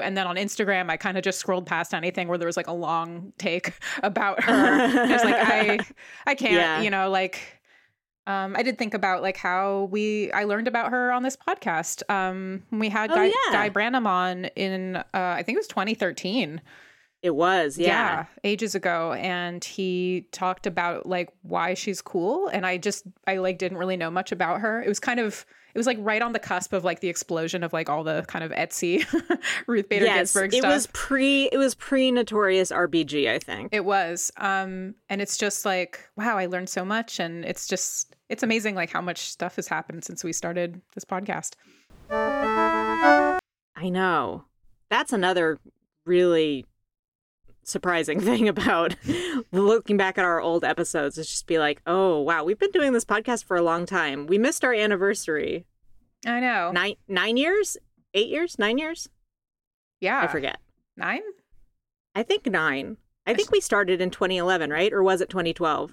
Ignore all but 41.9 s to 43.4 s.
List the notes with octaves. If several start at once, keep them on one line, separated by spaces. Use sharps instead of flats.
A3 D5
C#4
A3 E5
E4
A3
E4
D4 F#5
F#4